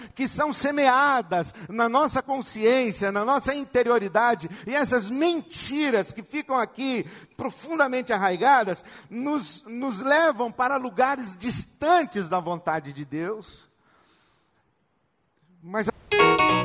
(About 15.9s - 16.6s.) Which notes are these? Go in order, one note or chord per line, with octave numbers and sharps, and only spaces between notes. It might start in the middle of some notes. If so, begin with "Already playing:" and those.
G#4
E2 F#4 A#4
D#4 F#4
B2 F#3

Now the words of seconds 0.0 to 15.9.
que são semeadas na nossa consciência, na nossa interioridade. E essas mentiras que ficam aqui profundamente arraigadas nos, nos levam para lugares distantes da vontade de Deus mas